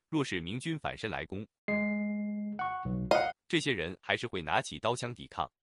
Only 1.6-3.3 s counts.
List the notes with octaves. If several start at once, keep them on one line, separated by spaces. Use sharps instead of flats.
G#3 C7
F#5 C#6
B1
D#5 F5 F#5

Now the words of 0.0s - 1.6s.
若是明军反身来攻，